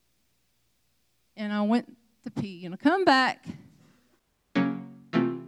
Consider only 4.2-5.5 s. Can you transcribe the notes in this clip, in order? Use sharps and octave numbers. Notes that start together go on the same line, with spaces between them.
C#3 F#3 A#3 C#4
C3 E3 A3 C4 F4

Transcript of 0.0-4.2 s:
and I went to pee. And I come back,